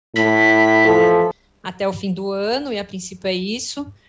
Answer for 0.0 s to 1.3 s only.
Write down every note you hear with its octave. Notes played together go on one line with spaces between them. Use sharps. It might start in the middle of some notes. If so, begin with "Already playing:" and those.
A2 B6
E3 F3 A4